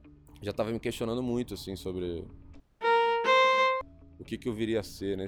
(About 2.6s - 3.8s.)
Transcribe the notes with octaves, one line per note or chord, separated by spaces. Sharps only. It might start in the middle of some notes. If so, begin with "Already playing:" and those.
A#4
C5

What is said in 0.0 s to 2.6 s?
já estava me questionando muito assim sobre